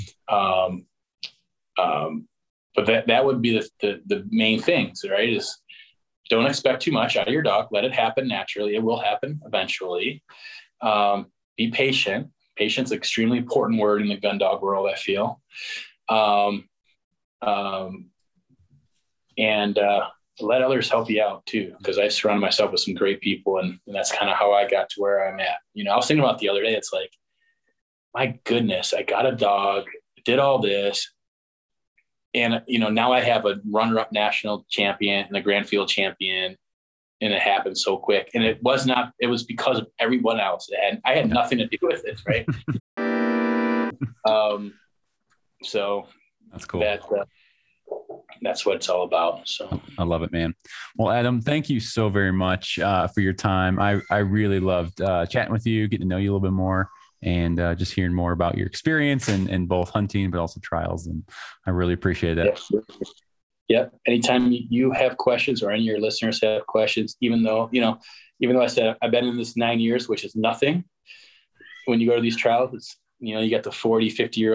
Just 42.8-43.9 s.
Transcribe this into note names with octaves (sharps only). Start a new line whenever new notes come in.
A#3 B3 D4 E4 G4 D5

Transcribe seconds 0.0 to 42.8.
Um, um, but that that would be the, the the main things, right? Is don't expect too much out of your dog. Let it happen naturally. It will happen eventually. Um, be patient. Patience, extremely important word in the gun dog world. I feel, um, um, and uh, let others help you out too. Because I surrounded myself with some great people, and, and that's kind of how I got to where I'm at. You know, I was thinking about the other day. It's like, my goodness, I got a dog, did all this, and you know now I have a runner-up national champion and a Grand Field champion, and it happened so quick. And it was not; it was because of everyone else. And I had nothing to do with it, right?